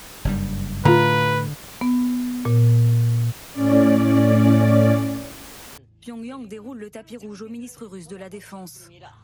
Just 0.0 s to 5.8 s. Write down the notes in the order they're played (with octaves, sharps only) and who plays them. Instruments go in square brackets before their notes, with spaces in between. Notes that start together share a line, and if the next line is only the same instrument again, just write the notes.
[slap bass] F#1 G2 G3
[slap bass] A2 [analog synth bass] D3 [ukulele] F4 A#5 [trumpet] B4
[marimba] B3
A#2
[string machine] A2 C#4 D5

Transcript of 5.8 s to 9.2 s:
Pyongyang déroule le tapis rouge au ministre russe de la Défense.